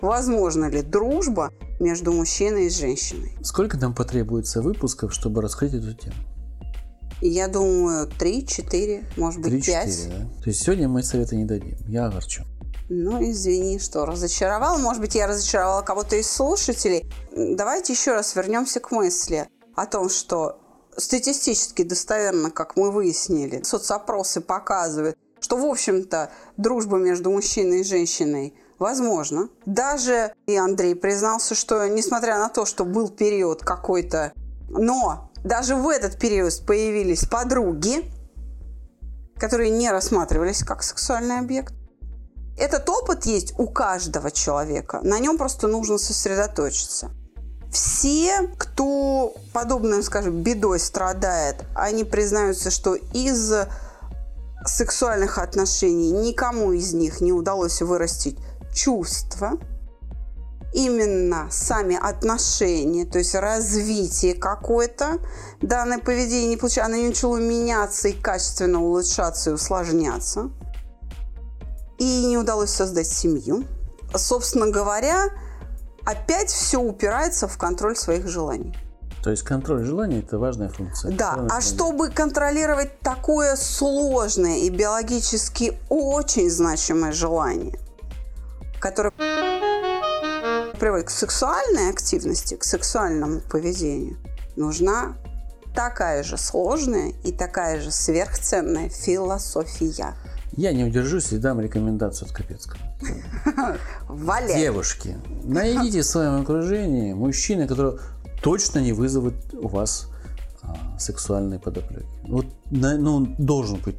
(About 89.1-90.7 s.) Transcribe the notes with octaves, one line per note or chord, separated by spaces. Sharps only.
D#4
D#4
F#4
G#4
F#4
D#5
D#4
A#3